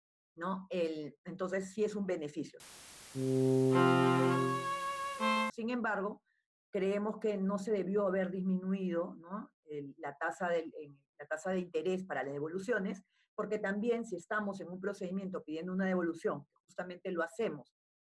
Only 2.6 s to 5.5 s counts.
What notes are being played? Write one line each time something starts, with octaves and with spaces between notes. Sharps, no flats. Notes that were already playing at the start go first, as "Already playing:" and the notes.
C3
F3 C4
C#5
A3 C5